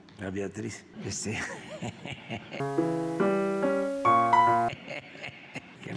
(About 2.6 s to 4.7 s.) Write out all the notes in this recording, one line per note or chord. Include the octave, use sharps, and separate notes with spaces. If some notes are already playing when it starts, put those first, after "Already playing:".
Already playing: C#3
E3
G3
C#4
A#2 C#6
B5
A#2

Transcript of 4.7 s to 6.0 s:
que